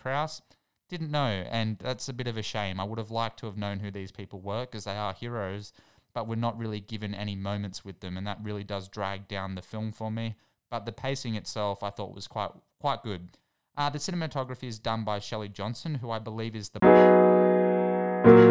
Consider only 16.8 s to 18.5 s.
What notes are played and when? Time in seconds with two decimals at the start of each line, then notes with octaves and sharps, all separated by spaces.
16.82 F#3 B3 D#4 G#4 B4
18.24 A#2 F#3 A#3